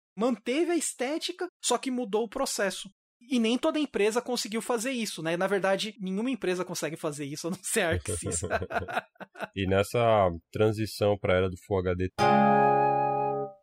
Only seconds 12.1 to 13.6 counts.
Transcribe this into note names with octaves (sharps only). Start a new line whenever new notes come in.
C#3 G#3 F4 D5 G5 G#5 D#6